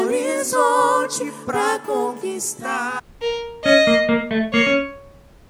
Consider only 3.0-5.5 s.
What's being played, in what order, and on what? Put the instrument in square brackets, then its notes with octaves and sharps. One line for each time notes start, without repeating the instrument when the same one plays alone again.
[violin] A#4
[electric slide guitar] C#4 [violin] D#5
[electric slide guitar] A#3
A#3
A3
[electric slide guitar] A#3 [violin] C#5
[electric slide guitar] C#4